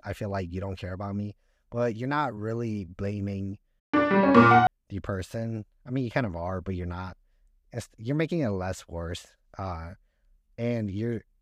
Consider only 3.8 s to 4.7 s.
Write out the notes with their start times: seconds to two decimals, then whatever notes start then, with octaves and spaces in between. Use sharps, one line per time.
3.93 D4
4.11 G3
4.23 C#4
4.35 A#2
4.51 F#5